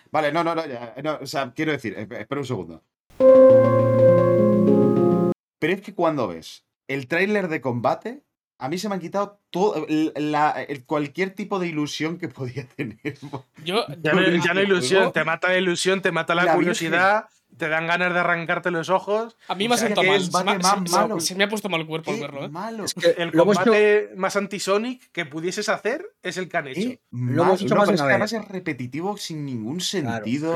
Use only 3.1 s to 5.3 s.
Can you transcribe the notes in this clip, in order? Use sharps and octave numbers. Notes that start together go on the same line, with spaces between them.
C4 C5
C#5
C4 C5
A#2 C5
A#2 C#5
A#2 C5
A#2
C5
F3
C#5
A#2
G#3
F3
C#4 G#4
C3
F3 F4
F3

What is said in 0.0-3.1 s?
Vale, no, no, no, ya, no, o sea, quiero decir, esp- espera un segundo.